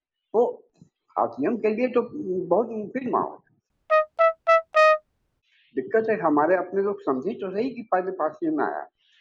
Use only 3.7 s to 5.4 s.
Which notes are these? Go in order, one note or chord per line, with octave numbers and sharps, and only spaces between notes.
D#5
E5
E5
D#5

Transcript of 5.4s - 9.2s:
दिक्कत है, हमारे अपने लोग समझे तो सही कि पहले फासियम आया।